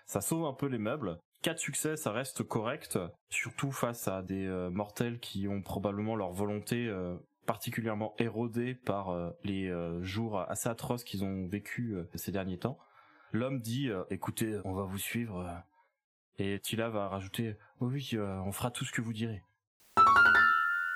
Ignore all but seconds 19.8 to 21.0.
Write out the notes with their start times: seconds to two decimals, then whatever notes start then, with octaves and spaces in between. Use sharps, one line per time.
19.97 E6
20.07 C#6
20.16 F6
20.25 F#6
20.35 A6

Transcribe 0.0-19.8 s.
Ça sauve un peu les meubles. 4 succès, ça reste correct, surtout face à des euh, mortels qui ont probablement leur volonté euh, particulièrement érodée par euh, les jours assez atroces qu'ils ont vécu ces derniers temps. L'homme dit écoutez, on va vous suivre et Tila va rajouter oui, on fera tout ce que vous direz.